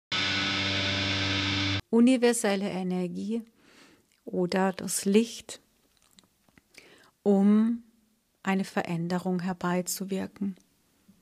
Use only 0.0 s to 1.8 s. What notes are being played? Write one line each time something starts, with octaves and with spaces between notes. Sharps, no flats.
G2 F#3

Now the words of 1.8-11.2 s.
universelle Energie oder das Licht, um eine Veränderung herbeizuwirken.